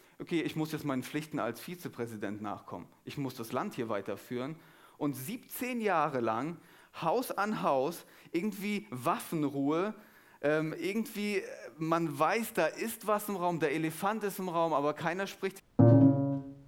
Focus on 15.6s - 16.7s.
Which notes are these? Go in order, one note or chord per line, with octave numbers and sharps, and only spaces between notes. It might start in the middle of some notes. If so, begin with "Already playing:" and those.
A#2
C#3
C#3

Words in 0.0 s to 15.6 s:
okay, ich muss jetzt meinen Pflichten als Vizepräsident nachkommen. Ich muss das Land hier weiterführen. Und 17 Jahre lang, Haus an Haus, irgendwie Waffenruhe, ähm, irgendwie, man weiß, da ist was im Raum, der Elefant ist im Raum, aber keiner spricht